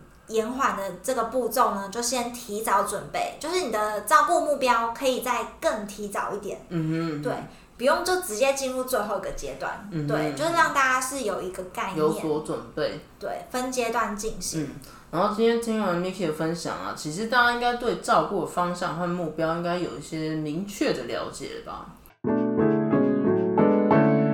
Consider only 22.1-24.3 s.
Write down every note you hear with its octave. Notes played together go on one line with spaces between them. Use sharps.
B2 A3 D4
D3 A3 E4 G#4
B2 G#3 C#4 G#4
A2 F#3 A3
G#3 B3 D4 A4
D3 A3 C#4 E4 A4